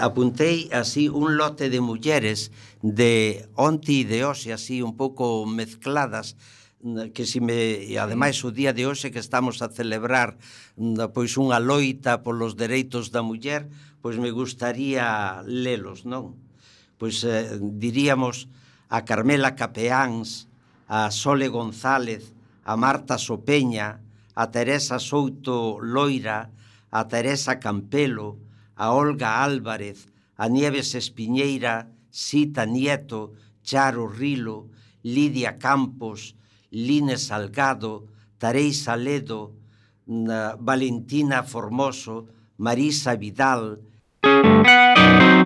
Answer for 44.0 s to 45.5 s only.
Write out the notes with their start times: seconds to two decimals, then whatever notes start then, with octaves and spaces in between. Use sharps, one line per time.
44.24 C#4 G#4
44.44 G2 D3 A3
44.64 B3 F#5
44.96 B1 F#2 B3 D#4 D5 D#5
45.20 F#3 C4 D#4 C5